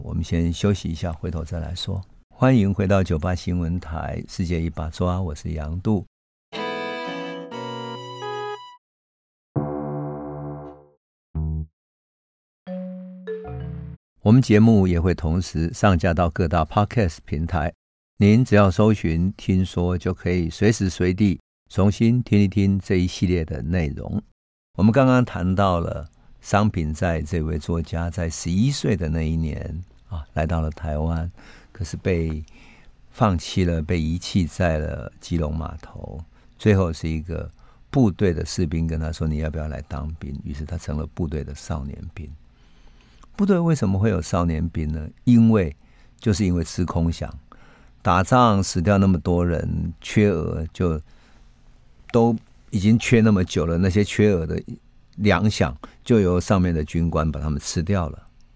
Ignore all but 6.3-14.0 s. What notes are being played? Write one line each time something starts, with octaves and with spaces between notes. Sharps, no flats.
G#2 E3 A3 B3 E4
E3 F3 C#4
B2 A#3 C#4 B5
G#4
D2
D#2
F#3 C#5
A4
D2 C3
E3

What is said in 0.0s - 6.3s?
我们先休息一下，回头再来说。欢迎回到九八新闻台，世界一把抓，我是杨度。